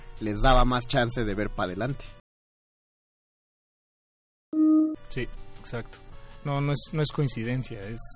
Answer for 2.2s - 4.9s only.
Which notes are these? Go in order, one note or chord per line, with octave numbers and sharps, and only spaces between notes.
D#4